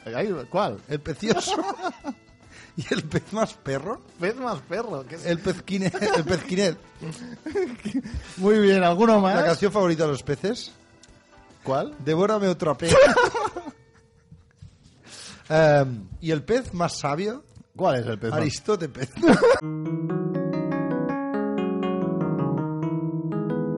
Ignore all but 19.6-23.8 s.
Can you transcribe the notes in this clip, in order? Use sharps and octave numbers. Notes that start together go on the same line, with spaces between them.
D#3 D#4
E3 E4
F#3 F#4
C#4 C#5
D#4 D#5
C#4 C#5
B3 B4
C#4 C#5
G#3 G#4
F#3 F#4
F#3 F#4
E3 E4
D#3 D#4
C#3 C#4
D#3 D#4
E3 E4
G#3 G#4
B3 B4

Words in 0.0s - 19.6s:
Ahí, ¿Cuál? El pecioso. ¿Y el pez más perro? Pez más perro. ¿qué es? El pez quinet. El pez quinet. Muy bien, ¿alguno más? ¿La canción favorita de los peces? ¿Cuál? Devórame otro pez. Em, ¿Y el pez más sabio? ¿Cuál es el pez más? Aristóteles.